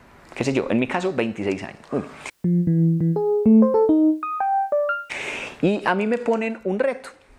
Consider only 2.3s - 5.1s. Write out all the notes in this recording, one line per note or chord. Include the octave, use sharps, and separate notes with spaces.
F3
E3
E3
G#4
A3
C5
A4
D#4
D#6
G5
D5
F6